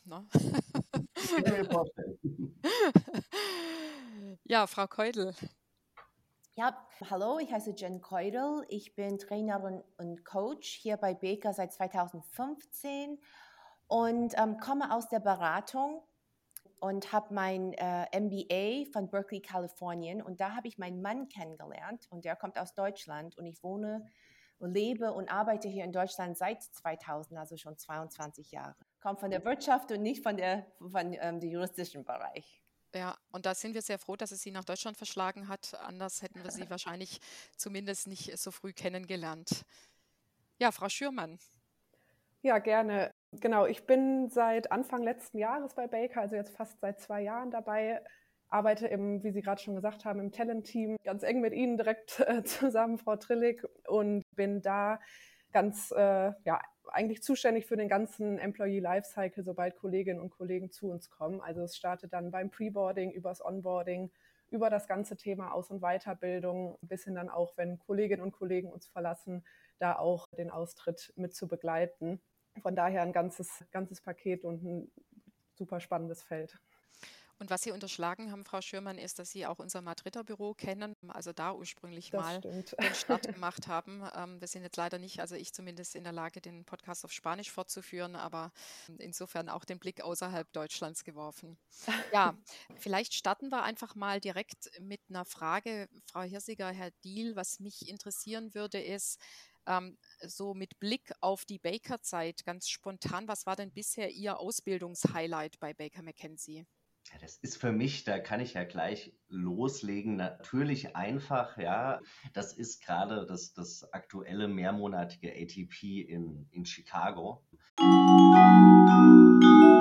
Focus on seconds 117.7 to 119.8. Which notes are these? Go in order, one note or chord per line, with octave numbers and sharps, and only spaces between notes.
F#3 C#4 E4 G#5
F#5
F#5
G#5
F#3 A#3 D#4 F#4
B3 D#4 F#4
G#3 D#4 F#4 G#5
E5